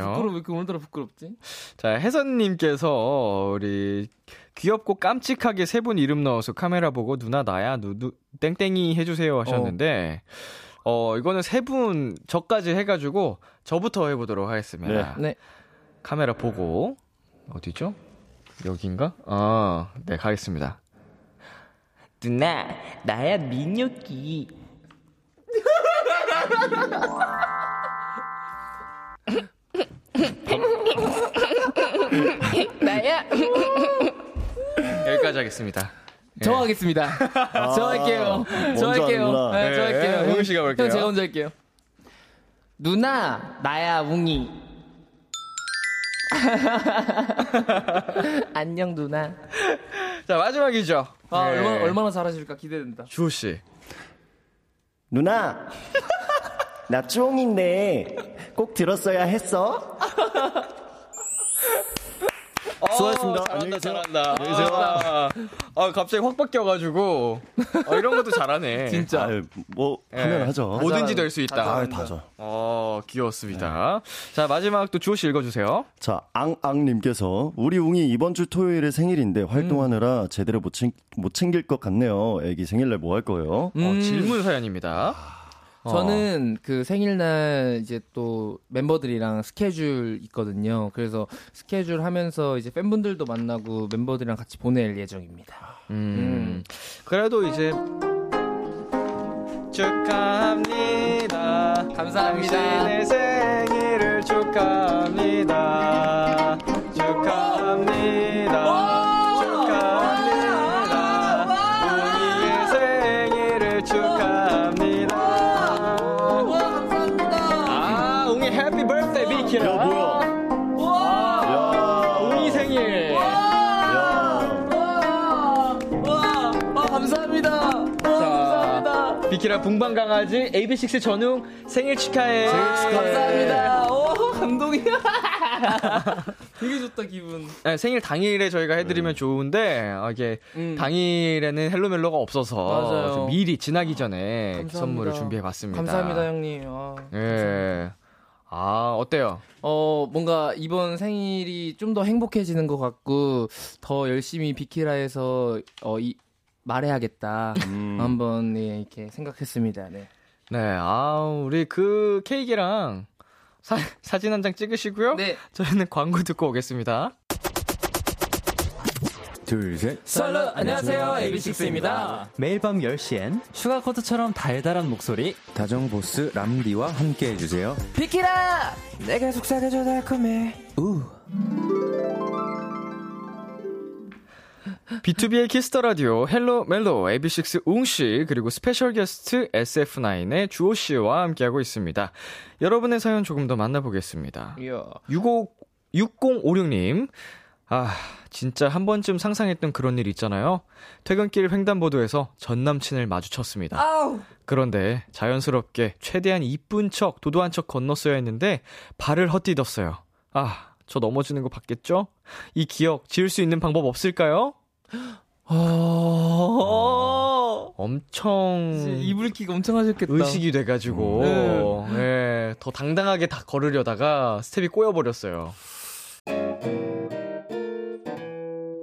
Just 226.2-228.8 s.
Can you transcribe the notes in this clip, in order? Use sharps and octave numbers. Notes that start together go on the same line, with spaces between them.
F#2 G#3 C#4 F4 E5 G#5
A2 C3 E3 F#3 A#3 E4
D#3 G3 D#4
A3 E4 F4 A#4
D#3 F3 B3 D4
E3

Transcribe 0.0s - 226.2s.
아, 부끄러워, 왜 이렇게 오늘따라 부끄럽지? 자, 혜선님께서 우리 귀엽고 깜찍하게 세분 이름 넣어서 카메라 보고 누나 나야 누누 땡땡이 해주세요 하셨는데 어, 이거는 세분 저까지 해가지고 저부터 해보도록 하겠습니다. 네. 카메라 보고 어디죠? 여긴가? 아, 네, 가겠습니다. 누나, 나야 민혁이. 나야. 여기까지 하겠습니다. 저 하겠습니다. 저 할게요. 저 할게요. 네, 저 네, 할게요. 웅 씨가 볼게요. 형 제가 먼저 할게요. 누나, 나야 웅이. 안녕 누나. 자, 마지막이죠. 아, 네. 얼마나 얼마나 잘하실까 기대된다. 주호 씨. 누나, 나 쫑인데 꼭 들었어야 했어? 수고하셨습니다. 안녕히 계세요. 잘한다. 안녕히 계세요. 아, 아, 갑자기 확 바뀌어가지고. 아, 이런 것도 잘하네. 진짜. 아유, 뭐 예. 하면 하죠. 뭐든지 될수 있다. 아, 다죠. 어, 귀여웠습니다. 자, 마지막 또 주호 씨 읽어주세요. 자, 앙앙님께서 우리 웅이 이번 주 토요일에 생일인데 활동하느라 제대로 못, 챙, 못 챙길 것 같네요. 애기 생일날 뭐할 거예요? 어, 질문 사연입니다. 어. 저는 그 생일날 이제 또 멤버들이랑 스케줄 있거든요. 그래서 스케줄 하면서 이제 팬분들도 만나고 멤버들이랑 같이 보낼 예정입니다. 음. 그래도 이제 축하합니다. 감사합니다. 당신의 생일을. 축하합니다. 축하합니다. 비키라. 야, 뭐야? 야, 웅이 생일. 야. 와, 아, 감사합니다. 자, 비키라 붕방 강아지 AB6 전웅 생일 축하해. 감사합니다. 오, 감동이야. 되게 좋다, 기분. 네, 생일 당일에 저희가 해드리면 좋은데 아, 이게 음. 당일에는 헬로멜로가 없어서 맞아요. 좀 미리 지나기 전에 감사합니다. 선물을 준비해봤습니다. 감사합니다, 형님. 아, 예. 아 어때요? 어, 뭔가 이번 생일이 좀더 행복해지는 것 같고, 더 열심히 비키라에서, 어, 이, 말해야겠다. 한번, 예, 이렇게 생각했습니다. 네. 네, 아 우리 그 케이크랑 사, 사진 한장 찍으시고요. 네. 저희는 광고 듣고 오겠습니다. 둘, 셋. 썰루, 안녕하세요. AB6IX입니다. 매일 밤 10시엔 슈가코드처럼 달달한 목소리 다정보스 람디와 함께 해주세요. 비키라! 내가 속삭여줘 달콤해. 우. 비투비의 키스 더 라디오 헬로 멜로 AB6IX 웅씨 그리고 스페셜 게스트 SF9의 주호 씨와 함께하고 있습니다. 여러분의 사연 조금 더 만나보겠습니다. 이야. 65 6056님. 아, 진짜 한 번쯤 상상했던 그런 일 있잖아요. 퇴근길 횡단보도에서 전 남친을 마주쳤습니다. 아우! 그런데 자연스럽게 최대한 이쁜 척, 도도한 척 건넜어야 했는데 발을 헛디뎠어요. 아, 저 넘어지는 거 봤겠죠? 이 기억 지울 수 있는 방법 없을까요? 어, 엄청 이불킥 엄청 하셨겠다. 의식이 돼가지고, 네. 예, 더 당당하게 다 걸으려다가 스텝이 꼬여버렸어요.